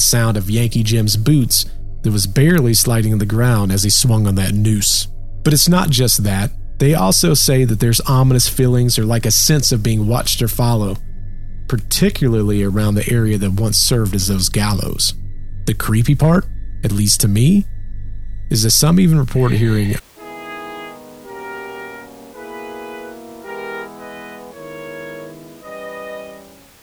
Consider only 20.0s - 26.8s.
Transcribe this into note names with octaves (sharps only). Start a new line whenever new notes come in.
D#3 G#3 B3 D#4 E4 G#4
B2 G3 A#3 C#4 G4 A#4
B2 A#3 E4 G#4 B4
E3 G#3 B3 E4 G4 A#4
B4 D#5
D#3 G#3 B3 E4 A#4 C#5
E3 G3 C#4 B4 D#5